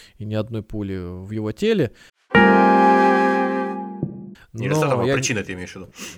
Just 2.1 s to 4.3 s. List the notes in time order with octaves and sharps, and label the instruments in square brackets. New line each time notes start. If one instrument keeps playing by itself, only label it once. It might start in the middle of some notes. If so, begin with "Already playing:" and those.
[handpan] G3 A3 F4 [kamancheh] C4 G4 [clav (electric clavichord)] A#4 [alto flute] G#5